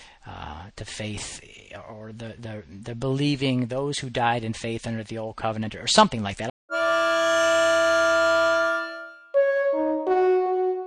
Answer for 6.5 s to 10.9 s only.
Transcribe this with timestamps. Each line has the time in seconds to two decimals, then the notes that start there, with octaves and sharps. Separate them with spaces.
6.72 E4 D5 F6
9.35 C#5
9.74 D#4
10.07 F#4
10.47 F#4